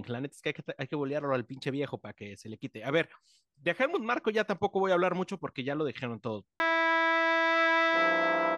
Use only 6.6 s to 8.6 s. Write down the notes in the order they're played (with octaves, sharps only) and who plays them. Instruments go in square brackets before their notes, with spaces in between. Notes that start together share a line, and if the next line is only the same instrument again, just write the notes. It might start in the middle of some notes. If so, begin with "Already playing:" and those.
Already playing: [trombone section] E4
G2 F3 A#3